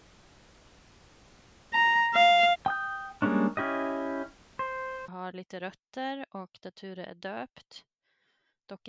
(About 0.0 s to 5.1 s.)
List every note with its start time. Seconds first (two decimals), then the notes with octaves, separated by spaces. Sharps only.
1.74 A#5
2.15 F5
2.66 G5 D#6 G6
3.22 G3 G#3 A#3 C#4 D4
3.57 C#4 E4 G4 D#5
4.59 C5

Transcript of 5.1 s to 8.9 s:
har lite rötter och där Ture är döpt. Dock